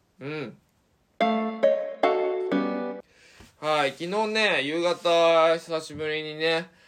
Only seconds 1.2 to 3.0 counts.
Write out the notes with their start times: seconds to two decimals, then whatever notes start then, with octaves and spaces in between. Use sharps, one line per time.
1.21 A3 F5
1.63 C#5 D#5
2.03 F#4 A4 D#5 F5
2.52 G3 B3 C#4